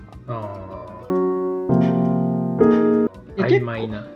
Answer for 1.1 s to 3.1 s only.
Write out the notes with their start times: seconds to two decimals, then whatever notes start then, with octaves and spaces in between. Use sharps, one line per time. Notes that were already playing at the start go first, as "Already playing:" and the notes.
Already playing: F#3 C#4 F#4 C#5
1.69 C3 F3 A#3 F4
2.59 A#3 D#4 G#4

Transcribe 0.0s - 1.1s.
がああ